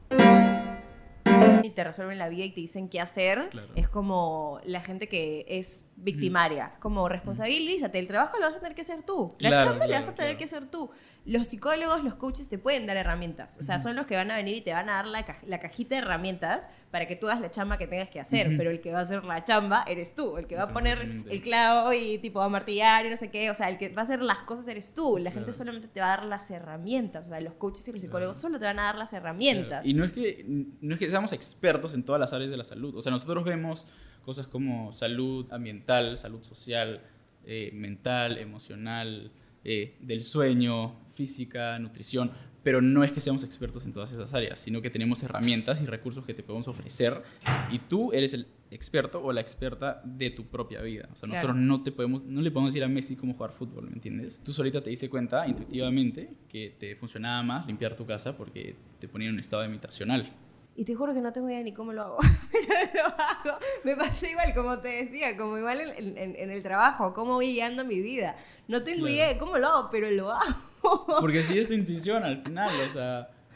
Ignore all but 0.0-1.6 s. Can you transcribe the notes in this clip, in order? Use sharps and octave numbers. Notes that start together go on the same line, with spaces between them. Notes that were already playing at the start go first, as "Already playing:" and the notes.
C4
G3 A#3
G3 A#3
A3 C4